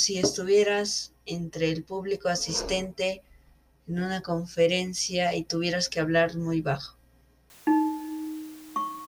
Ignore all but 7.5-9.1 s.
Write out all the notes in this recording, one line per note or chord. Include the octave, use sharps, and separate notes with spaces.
D#4
C#6